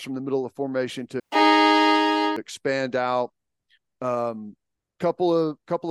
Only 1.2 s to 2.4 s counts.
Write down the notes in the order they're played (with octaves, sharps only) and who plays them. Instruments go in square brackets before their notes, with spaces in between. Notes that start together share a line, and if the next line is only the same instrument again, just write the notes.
[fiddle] D#4 G#4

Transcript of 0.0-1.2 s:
from the middle of the formation to